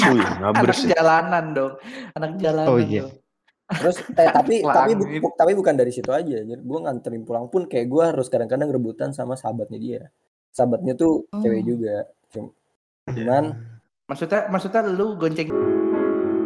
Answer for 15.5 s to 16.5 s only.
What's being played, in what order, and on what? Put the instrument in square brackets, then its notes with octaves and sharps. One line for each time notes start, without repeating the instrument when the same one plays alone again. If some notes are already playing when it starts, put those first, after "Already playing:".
Already playing: [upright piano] A2 G#3 C#4 G#4 [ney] F#4
[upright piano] A2
G#3 C#4 G#4
A2